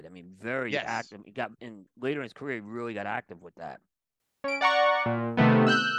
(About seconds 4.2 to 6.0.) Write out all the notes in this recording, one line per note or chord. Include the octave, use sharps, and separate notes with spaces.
C#4 D7
D5 F#5 A#5 C#6
A#2
C3 D#3 A3 B3
E6 F#6 G6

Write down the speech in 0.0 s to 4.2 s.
I mean, very Yes. active. He got in later in his career, he really got active with that.